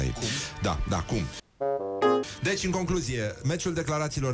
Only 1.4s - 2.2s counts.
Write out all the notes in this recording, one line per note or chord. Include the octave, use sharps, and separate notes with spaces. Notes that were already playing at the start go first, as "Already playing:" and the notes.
C#3
G2
A#2 C4 G#4